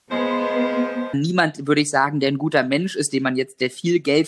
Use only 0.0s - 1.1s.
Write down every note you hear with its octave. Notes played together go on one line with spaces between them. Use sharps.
F3 G#3 B3 C5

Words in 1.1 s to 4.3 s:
niemand, würde ich sagen, der ein guter Mensch ist, dem man jetzt, der viel Geld